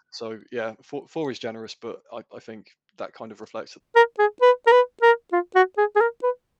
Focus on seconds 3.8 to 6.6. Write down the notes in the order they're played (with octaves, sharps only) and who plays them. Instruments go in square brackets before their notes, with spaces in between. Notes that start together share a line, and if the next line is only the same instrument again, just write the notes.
[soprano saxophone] A#4
G#4
B4
A#4
B4
A#4
F4
F#4
G#4
G#4
A#4
B4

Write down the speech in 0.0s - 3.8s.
So yeah, four, four is generous, but I, I think that kind of reflects that